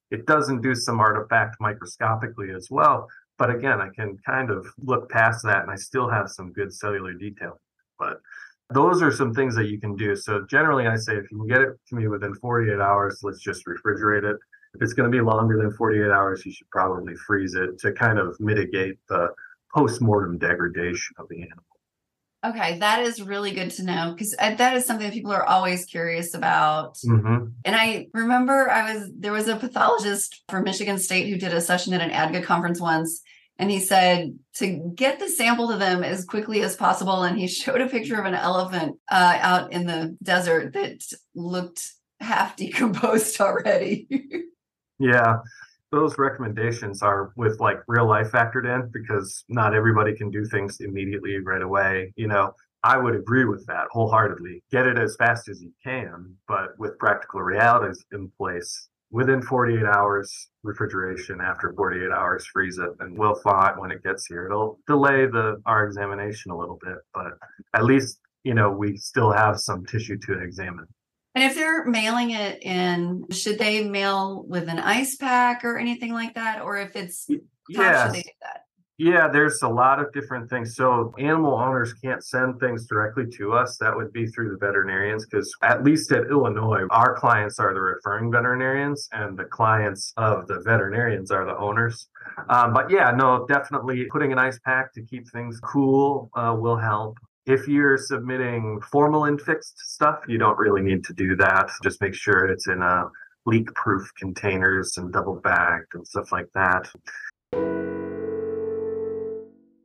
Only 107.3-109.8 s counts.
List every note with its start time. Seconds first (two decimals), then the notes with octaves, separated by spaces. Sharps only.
107.53 F#1 E4 B4
108.13 A4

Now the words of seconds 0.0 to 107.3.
It does induce some artifact microscopically as well. But again, I can kind of look past that and I still have some good cellular detail. But those are some things that you can do. So generally, I say if you can get it to me within 48 hours, let's just refrigerate it. If it's going to be longer than 48 hours, you should probably freeze it to kind of mitigate the post-mortem degradation of the animal. Okay, that is really good to know because uh, that is something that people are always curious about. Mm-hmm. And I remember I was there was a pathologist from Michigan State who did a session at an ADGA conference once, and he said to get the sample to them as quickly as possible. And he showed a picture of an elephant uh, out in the desert that looked half decomposed already. Yeah, those recommendations are with like real life factored in because not everybody can do things immediately right away. You know, I would agree with that wholeheartedly. Get it as fast as you can, but with practical realities in place, within 48 hours refrigeration, after 48 hours freeze it, and we'll thaw it when it gets here. It'll delay the our examination a little bit, but at least you know we still have some tissue to examine. And if they're mailing it in, should they mail with an ice pack or anything like that? Or if it's Yeah, should they do that? Yeah, there's a lot of different things. So animal owners can't send things directly to us. That would be through the veterinarians because at least at Illinois, our clients are the referring veterinarians and the clients of the veterinarians are the owners. Um, but yeah, no, definitely putting an ice pack to keep things cool uh, will help. If you're submitting formalin fixed stuff, you don't really need to do that. Just make sure it's in uh, a leak proof containers and double bagged and stuff like that.